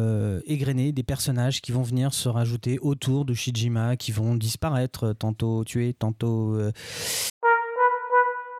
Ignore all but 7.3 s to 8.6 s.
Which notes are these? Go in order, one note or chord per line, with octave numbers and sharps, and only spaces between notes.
A#4
B4
B4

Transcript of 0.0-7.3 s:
égrener des personnages qui vont venir se rajouter autour de Shijima, qui vont disparaître, tantôt tués, tantôt